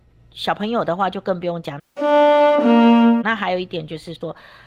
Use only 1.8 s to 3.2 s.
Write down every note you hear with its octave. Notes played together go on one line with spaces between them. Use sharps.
D4
A#3